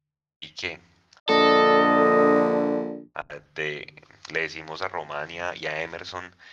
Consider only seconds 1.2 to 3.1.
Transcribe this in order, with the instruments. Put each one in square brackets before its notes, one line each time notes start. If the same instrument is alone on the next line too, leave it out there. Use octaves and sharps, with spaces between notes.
[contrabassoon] A#1 [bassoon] D3 [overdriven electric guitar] A4 [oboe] D#5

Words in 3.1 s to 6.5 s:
le decimos a Romania y a Emerson